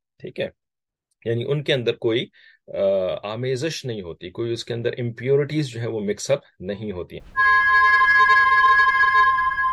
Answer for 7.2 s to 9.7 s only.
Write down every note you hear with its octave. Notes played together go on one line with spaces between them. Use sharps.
C6 G#6